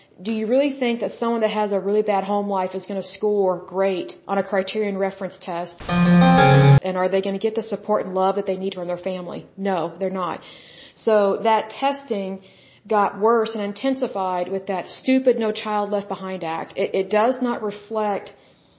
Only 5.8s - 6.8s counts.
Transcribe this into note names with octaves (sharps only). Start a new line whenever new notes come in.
F3
F3
C4
C#3 F5 G#5
C#3